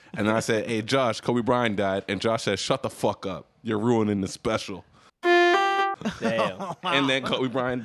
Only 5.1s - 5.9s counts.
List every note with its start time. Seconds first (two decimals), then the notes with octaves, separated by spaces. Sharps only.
5.25 F4
5.54 G4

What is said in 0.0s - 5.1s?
And then I said, hey, Josh, Kobe Bryant died. And Josh said, shut the fuck up. You're ruining the special.